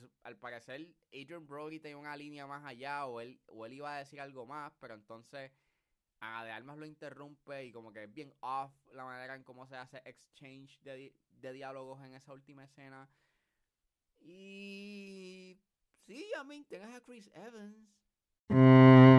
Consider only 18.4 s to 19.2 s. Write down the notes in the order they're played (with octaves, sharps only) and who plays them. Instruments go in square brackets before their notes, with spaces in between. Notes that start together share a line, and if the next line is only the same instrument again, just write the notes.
[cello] C3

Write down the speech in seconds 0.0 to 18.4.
al parecer Adrian Brody tenía una línea más allá o él, o él iba a decir algo más, pero entonces Ana de Armas lo interrumpe y como que es bien off la manera en cómo se hace exchange de, di- de diálogos en esa última escena. Y sí, a mí tengas a Chris Evans